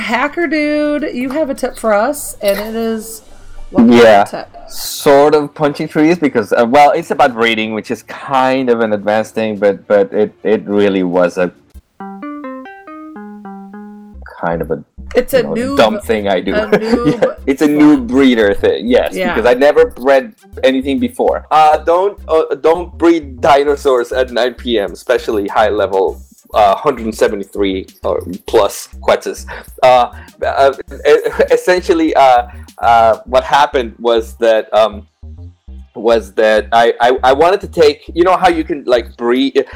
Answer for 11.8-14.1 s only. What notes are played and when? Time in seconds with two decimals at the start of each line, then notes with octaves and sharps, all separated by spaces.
12.00 G3
12.23 D4
12.44 C4
12.65 G4
12.87 D#4
13.16 G#3
13.45 G3
13.74 G#3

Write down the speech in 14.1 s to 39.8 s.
kind of a It's a know, new dumb thing i do a noob- Yeah, it's a new breeder thing yes Yeah. because i never bred anything before uh don't uh, don't breed dinosaurs at 9 p.m especially high level uh, 173 or plus quetzes. Uh, uh, essentially, uh, what happened was that um, was that I, I I wanted to take you know how you can like breed